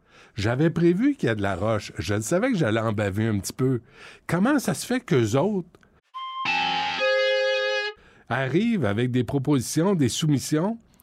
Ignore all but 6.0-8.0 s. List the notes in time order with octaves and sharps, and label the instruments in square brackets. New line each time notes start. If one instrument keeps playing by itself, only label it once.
[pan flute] C6
[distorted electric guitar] C4 A5 [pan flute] G#5
[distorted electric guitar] G#4 [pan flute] C5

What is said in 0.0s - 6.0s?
J'avais prévu qu'il y a de la roche. Je le savais que j'allais en baver un petit peu. Comment ça se fait qu'eux autres